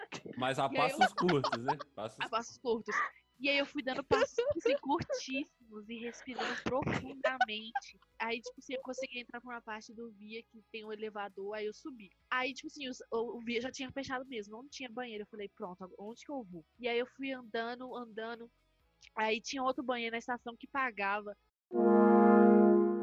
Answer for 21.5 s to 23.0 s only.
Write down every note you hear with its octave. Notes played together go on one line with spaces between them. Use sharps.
G#3 A#3 F4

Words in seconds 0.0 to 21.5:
Mas a passos curtos, né? Passos a passos curtos. E aí eu fui dando passos assim, curtíssimos e respirando profundamente. Aí, tipo assim, eu consegui entrar por uma parte do via que tem um elevador, aí eu subi. Aí, tipo assim, os- o, o via já tinha fechado mesmo, não tinha banheiro. Eu falei, pronto, onde que eu vou? E aí eu fui andando, andando. Aí tinha outro banheiro na estação que pagava.